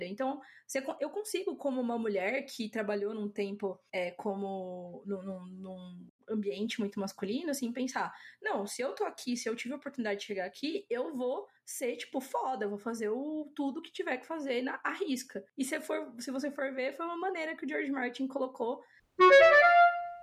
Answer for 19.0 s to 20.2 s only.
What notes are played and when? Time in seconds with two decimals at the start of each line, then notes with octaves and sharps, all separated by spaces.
19.20 F#4
19.31 C#5
19.41 E5
19.51 D5
19.62 F5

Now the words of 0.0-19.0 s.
Então, eu consigo, como uma mulher que trabalhou num tempo é, como num, num, ambiente muito masculino, assim, pensar, não, se eu tô aqui, se eu tive a oportunidade de chegar aqui, eu vou ser, tipo, foda, vou fazer o, tudo que tiver que fazer na a risca. E se, for, se você for ver, foi uma maneira que o George Martin colocou